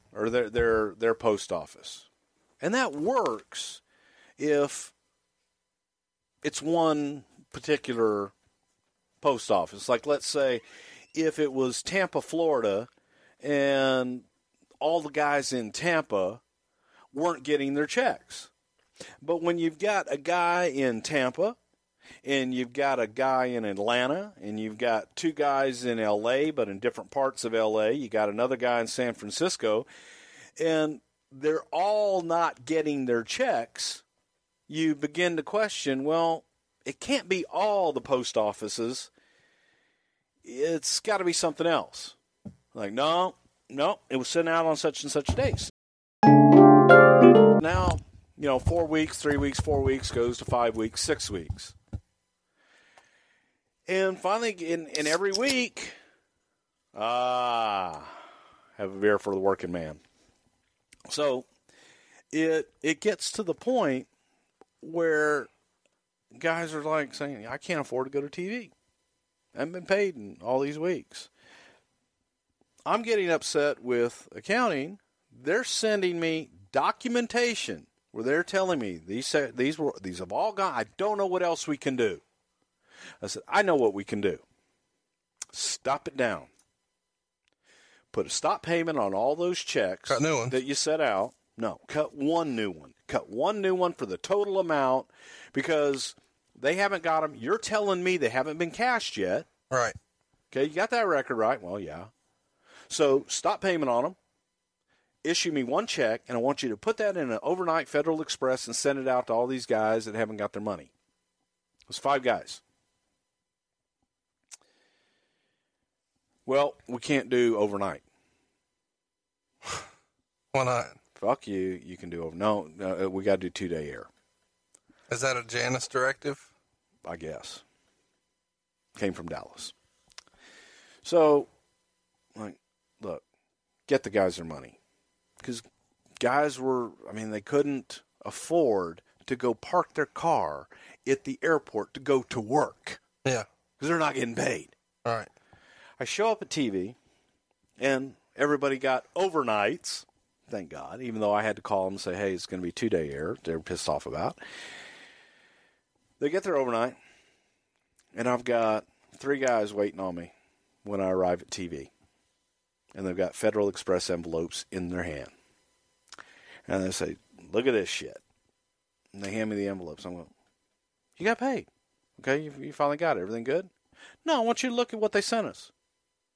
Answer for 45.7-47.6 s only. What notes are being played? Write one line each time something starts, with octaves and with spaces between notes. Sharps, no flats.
C#3 A3 D4 G#5
D4 F4 G4
G#4 C5 D5 F5 F6
B3 F4 G4
G#3 A4 A#4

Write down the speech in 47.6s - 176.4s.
Now, you know, four weeks, three weeks, four weeks goes to five weeks, six weeks. And finally, in, in every week, ah, have a beer for the working man. So it it gets to the point where guys are like saying, I can't afford to go to TV. I haven't been paid in all these weeks. I'm getting upset with accounting. They're sending me documentation where they're telling me these these were these have all gone. I don't know what else we can do. I said, I know what we can do. Stop it down. Put a stop payment on all those checks Cut new ones. that you set out. No, cut one new one. Cut one new one for the total amount because they haven't got them. You're telling me they haven't been cashed yet. Right. Okay, you got that record right. Well, yeah. So stop payment on them. Issue me one check, and I want you to put that in an overnight Federal Express and send it out to all these guys that haven't got their money. It's five guys. Well, we can't do overnight. Why not? Fuck you. You can do over. No, no we got to do two day air. Is that a Janice directive? I guess. Came from Dallas. So, like, look, get the guys their money. Because guys were, I mean, they couldn't afford to go park their car at the airport to go to work Yeah. because they're not getting paid. All right. I show up at TV, and everybody got overnights. Thank God. Even though I had to call them and say, "Hey, it's going to be two day air," They're pissed off about. They get there overnight, and I've got three guys waiting on me when I arrive at TV, and they've got Federal Express envelopes in their hand, and they say, "Look at this shit," and they hand me the envelopes. I'm going, "You got paid, okay? You, you finally got it. Everything good?" No, I want you to look at what they sent us.